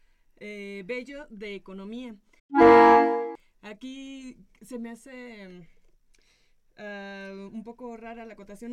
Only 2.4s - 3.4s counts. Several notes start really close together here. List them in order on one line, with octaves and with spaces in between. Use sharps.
C#4 E4 A#3